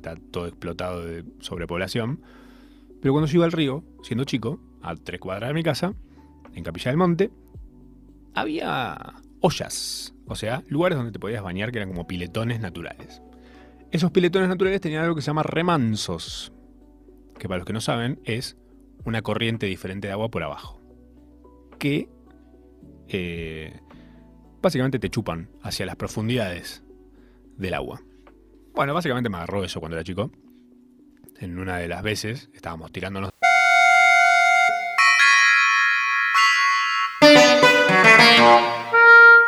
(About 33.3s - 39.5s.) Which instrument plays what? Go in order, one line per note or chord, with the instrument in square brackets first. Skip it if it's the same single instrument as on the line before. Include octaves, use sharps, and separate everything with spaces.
[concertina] F5 F#5
[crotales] C#6 E6 A#6 B6 D7 D#7
F6 G#6 A6 B6 C7 D#7
C#6 E6 F#6 B6 C7 F7
[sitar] D4
B3
B4
F#3
A3
A#3
A#2
[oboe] A#4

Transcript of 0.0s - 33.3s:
está todo explotado de sobrepoblación. Pero cuando yo iba al río, siendo chico, a tres cuadras de mi casa, en Capilla del Monte, había ollas, o sea, lugares donde te podías bañar que eran como piletones naturales. Esos piletones naturales tenían algo que se llama remansos, que para los que no saben es una corriente diferente de agua por abajo, que eh, básicamente te chupan hacia las profundidades del agua. Bueno, básicamente me agarró eso cuando era chico. En una de las veces estábamos tirándonos